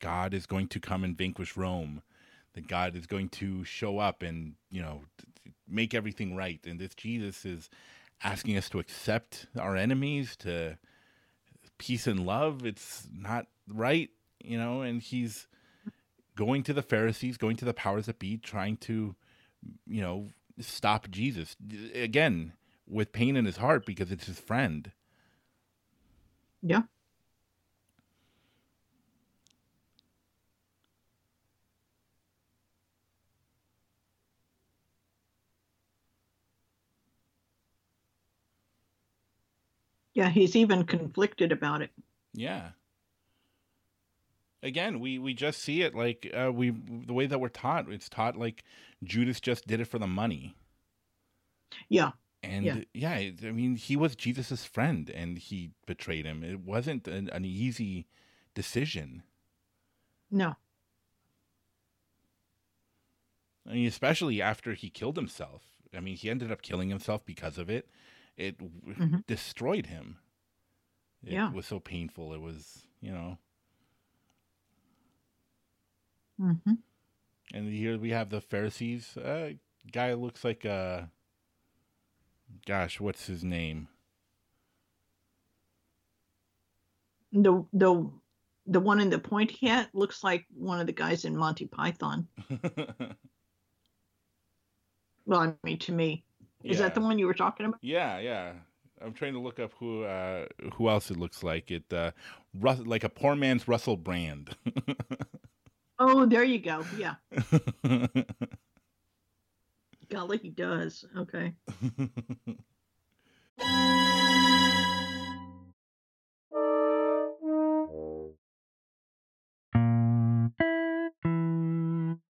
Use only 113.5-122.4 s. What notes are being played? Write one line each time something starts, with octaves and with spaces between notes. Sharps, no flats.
F#2 C4 B5 G#6
D#4 A4 D5
D#4
D#2
A#2
E4
E3